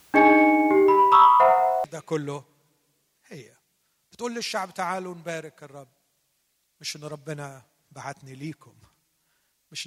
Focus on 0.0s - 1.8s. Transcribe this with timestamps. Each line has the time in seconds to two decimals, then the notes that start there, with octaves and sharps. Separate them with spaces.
0.14 D4 D#4 G#4 D#5 G#5 C#7
0.71 G4
0.88 B5
1.12 A#5 B5 C#6 D#6 E6
1.40 C5 E5 F#5 A#5